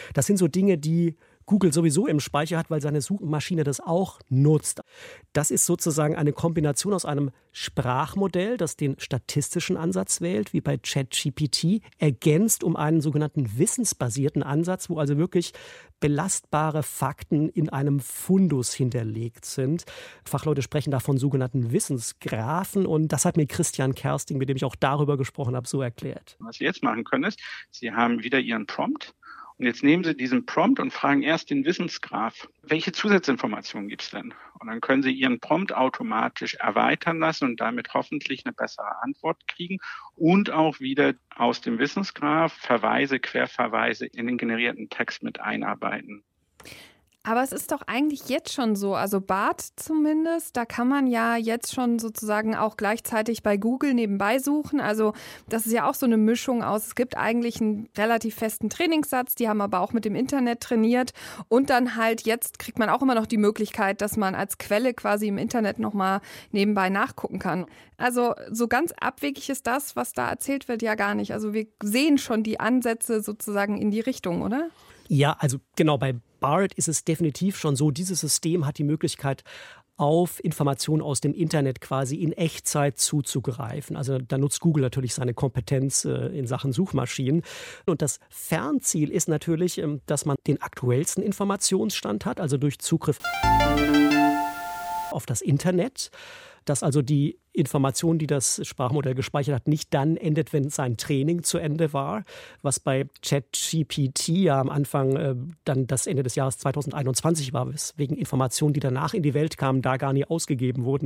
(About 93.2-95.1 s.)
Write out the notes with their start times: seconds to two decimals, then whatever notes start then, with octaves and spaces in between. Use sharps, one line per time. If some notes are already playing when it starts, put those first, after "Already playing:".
93.24 F5
93.33 G5
93.43 A1 F5 A5
93.60 D5 F5
93.66 D3
93.77 E5 G5
93.88 D3
93.94 E5 G5
94.10 D3 F5 A5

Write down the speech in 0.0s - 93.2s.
Das sind so Dinge, die Google sowieso im Speicher hat, weil seine Suchmaschine das auch nutzt. Das ist sozusagen eine Kombination aus einem Sprachmodell, das den statistischen Ansatz wählt, wie bei ChatGPT, ergänzt um einen sogenannten wissensbasierten Ansatz, wo also wirklich belastbare Fakten in einem Fundus hinterlegt sind. Fachleute sprechen da von sogenannten Wissensgrafen und das hat mir Christian Kersting, mit dem ich auch darüber gesprochen habe, so erklärt. Was Sie jetzt machen können, ist, Sie haben wieder Ihren Prompt und jetzt nehmen Sie diesen Prompt und fragen erst den Wissensgraph, welche Zusatzinformationen gibt es denn? Und dann können Sie Ihren Prompt automatisch erweitern lassen und damit hoffentlich eine bessere Antwort kriegen und auch wieder aus dem Wissensgraph Verweise, Querverweise in den generierten Text mit einarbeiten. Aber es ist doch eigentlich jetzt schon so, also Bart zumindest, da kann man ja jetzt schon sozusagen auch gleichzeitig bei Google nebenbei suchen. Also das ist ja auch so eine Mischung aus, es gibt eigentlich einen relativ festen Trainingssatz, die haben aber auch mit dem Internet trainiert und dann halt jetzt kriegt man auch immer noch die Möglichkeit, dass man als Quelle quasi im Internet nochmal nebenbei nachgucken kann. Also so ganz abwegig ist das, was da erzählt wird, ja gar nicht. Also wir sehen schon die Ansätze sozusagen in die Richtung, oder? Ja, also genau, bei BART ist es definitiv schon so, dieses System hat die Möglichkeit, auf Informationen aus dem Internet quasi in Echtzeit zuzugreifen. Also da nutzt Google natürlich seine Kompetenz äh, in Sachen Suchmaschinen. Und das Fernziel ist natürlich, ähm, dass man den aktuellsten Informationsstand hat, also durch Zugriff